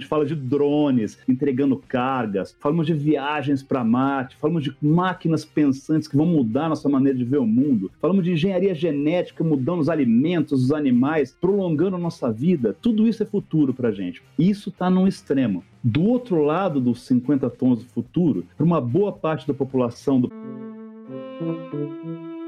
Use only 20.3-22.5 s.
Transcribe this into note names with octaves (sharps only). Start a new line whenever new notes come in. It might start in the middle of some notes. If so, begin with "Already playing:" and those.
Already playing: A3
C3
C3 C4
E3
D3 E4
E3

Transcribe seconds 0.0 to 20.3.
A gente fala de drones entregando cargas, falamos de viagens para Marte, falamos de máquinas pensantes que vão mudar a nossa maneira de ver o mundo, falamos de engenharia genética mudando os alimentos, os animais, prolongando a nossa vida. Tudo isso é futuro pra gente. Isso tá num extremo. Do outro lado dos 50 tons do futuro, para uma boa parte da população do